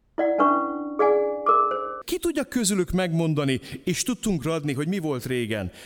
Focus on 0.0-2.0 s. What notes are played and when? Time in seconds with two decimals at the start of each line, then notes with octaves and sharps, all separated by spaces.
0.18 E4 D5 F#5
0.38 C#4 D4 B4 C#6
0.99 G#4 D5 F#5 G#5
1.46 A#4 D6
1.71 C5